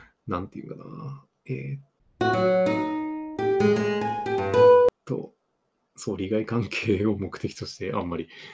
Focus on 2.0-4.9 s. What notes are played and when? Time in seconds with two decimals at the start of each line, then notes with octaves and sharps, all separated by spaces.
2.21 F#4
2.33 F#3
2.66 D#4
3.39 G4
3.60 G#3
3.76 G#3
4.01 G#5
4.26 G4
4.38 G2
4.54 B4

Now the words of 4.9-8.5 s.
と、そう、利害関係を目的として、あんまり、